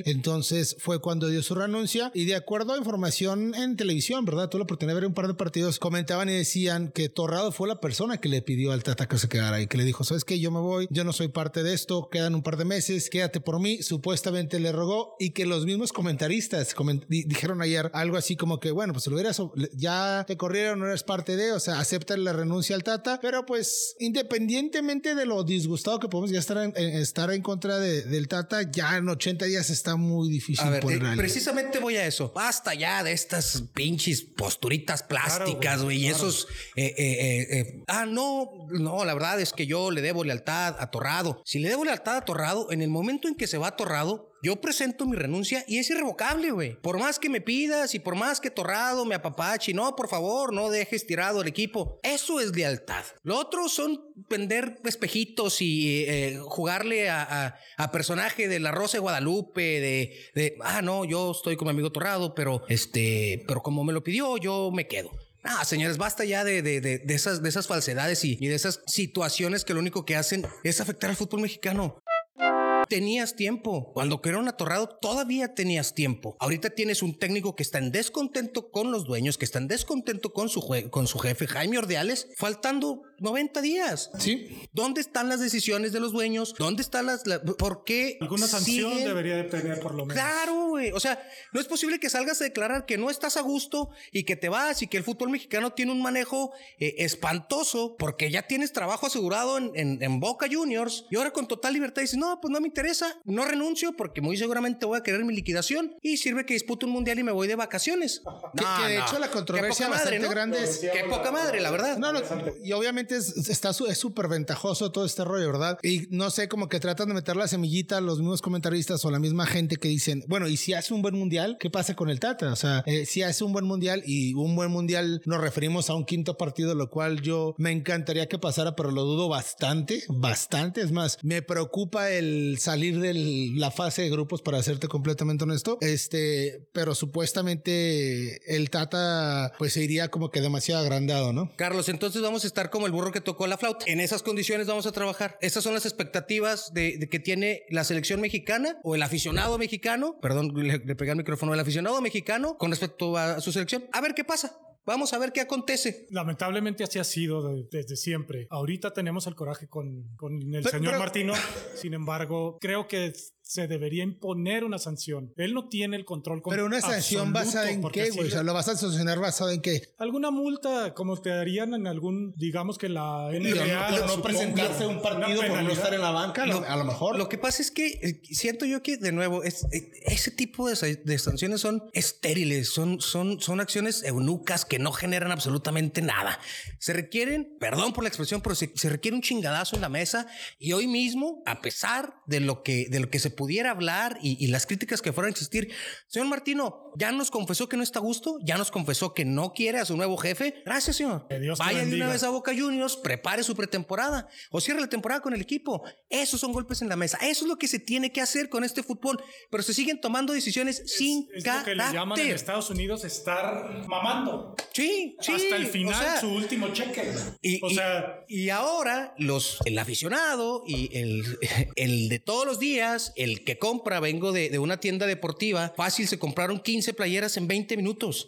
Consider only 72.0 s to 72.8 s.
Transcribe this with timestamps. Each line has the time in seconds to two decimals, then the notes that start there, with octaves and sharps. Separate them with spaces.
72.08 E5
72.39 C4 E4 G4 F5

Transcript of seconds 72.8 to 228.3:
Tenías tiempo. Cuando quedaron atorrado, todavía tenías tiempo. Ahorita tienes un técnico que está en descontento con los dueños, que está en descontento con su, con su jefe, Jaime Ordeales, faltando 90 días. Sí. ¿Dónde están las decisiones de los dueños? ¿Dónde están las... la- ¿Por qué? Alguna sanción siguen- debería de tener por lo menos. Claro, güey. O sea, no es posible que salgas a declarar que no estás a gusto y que te vas y que el fútbol mexicano tiene un manejo eh, espantoso porque ya tienes trabajo asegurado en, en- en Boca Juniors y ahora con total libertad dices, no, pues no me interesa, no renuncio porque muy seguramente voy a querer mi liquidación y sirve que disputo un mundial y me voy de vacaciones. Que- No, que de no. hecho la Qué controversia poca bastante grande es- Qué poca madre, la verdad. No, no, y obviamente es, está su- es súper ventajoso todo este rollo, ¿verdad? Y no sé, como que tratan de meter la semillita a los mismos comentaristas o la misma gente que dicen, bueno, y si hace un buen mundial, ¿qué pasa con el Tata? O sea, eh, si hace un buen mundial y un buen mundial nos referimos a un quinto partido, lo cual yo me encantaría que pasara, pero lo dudo bastante, bastante. Es más, me preocupa el salir de la fase de grupos, para serte completamente honesto. Este, pero supuestamente el Tata, pues se iría como que demasiado agrandado, ¿no? Carlos, entonces vamos a estar como el burro que tocó la flauta. En esas condiciones vamos a trabajar. Esas son las expectativas de, que tiene la selección mexicana o el aficionado mexicano. Perdón, le, pegué al micrófono. El aficionado mexicano con respecto a su selección. A ver qué pasa. Vamos a ver qué acontece. Lamentablemente así ha sido de- desde siempre. Ahorita tenemos el coraje con, con el Pero- señor pero- Martino. Sin embargo, creo que se debería imponer una sanción. Él no tiene el control. con- Pero una sanción basada en qué, güey? O sea, lo vas a sancionar basado en qué? Alguna multa, como te darían en algún, digamos que la NBA. Pero no supongo, presentarse a un partido por no estar en la banca, Lo- a lo mejor. Lo que pasa es que eh, siento yo que, de nuevo, es, eh, ese tipo de, de sanciones son estériles, son, son, son acciones eunucas que no generan absolutamente nada. Se requieren, perdón por la expresión, pero se, se requiere un chingadazo en la mesa y hoy mismo, a pesar de lo que, de lo que se pudiera hablar y, las críticas que fueran a existir, señor Martino ya nos confesó que no está a gusto, ya nos confesó que no quiere a su nuevo jefe. Gracias, señor. Que Dios Vaya de una vez a Boca Juniors, prepare su pretemporada o cierre la temporada con el equipo. Esos son golpes en la mesa. Eso es lo que se tiene que hacer con este fútbol. Pero se siguen tomando decisiones sin Es lo que le llaman en carácter. Estados Unidos estar mamando. Sí, sí. Hasta el o final, sea, su último cheque. y, o y- sea, y ahora los, el aficionado y el, el de todos los días, el que compra, vengo de, de una tienda deportiva, fácil, se compraron 15 playeras en 20 minutos.